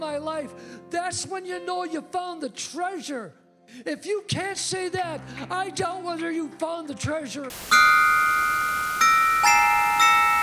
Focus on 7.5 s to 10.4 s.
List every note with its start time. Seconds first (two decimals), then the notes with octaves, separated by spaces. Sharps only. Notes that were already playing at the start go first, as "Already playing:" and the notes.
7.71 D#6 F6 F#6 C7 D7
9.01 E6 A#6 D7
9.43 G#5 A#5 A6 C7 E7
10.00 E6 A#6 C#7 E7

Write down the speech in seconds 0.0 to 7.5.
my life. That's when you know you found the treasure. If you can't say that, I doubt whether you found the treasure